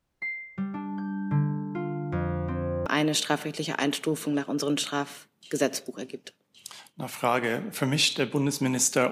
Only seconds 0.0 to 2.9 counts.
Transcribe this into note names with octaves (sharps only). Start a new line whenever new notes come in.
C7
G3
D4
G6
D3
F4
F2
C4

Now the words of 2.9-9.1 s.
eine strafrechtliche Einstufung nach unserem Strafgesetzbuch ergibt. Eine Frage. Für mich der Bundesminister